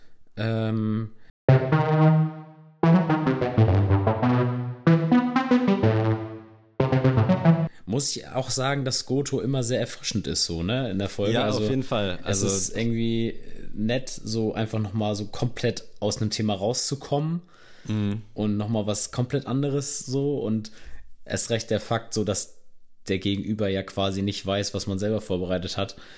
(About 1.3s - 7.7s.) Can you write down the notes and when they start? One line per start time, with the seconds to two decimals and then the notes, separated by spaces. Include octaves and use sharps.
1.49 C3
1.72 D#3
2.83 E3
2.94 F#3
3.09 D#3
3.26 C3
3.41 B2
3.57 A2
3.68 F#2
3.74 G2
3.90 G2
4.07 A2
4.22 B2
4.87 E3
5.11 B3
5.36 C4
5.51 B3
5.67 G3
5.83 A2
6.80 C3
6.92 C3
7.04 C3
7.17 A2
7.29 F#3
7.45 E3